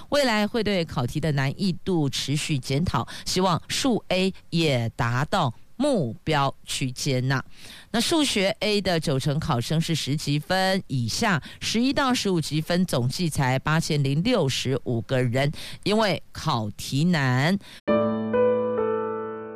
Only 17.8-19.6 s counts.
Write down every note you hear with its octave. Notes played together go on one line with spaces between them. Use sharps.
A2 A3 E4 D5
B4
A4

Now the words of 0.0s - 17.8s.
未来会对考题的难易度持续检讨，希望数 A 也达到。目标区间呐，那数学 A 的九成考生是十级分以下，十一到十五级分总计才八千零六十五个人，因为考题难。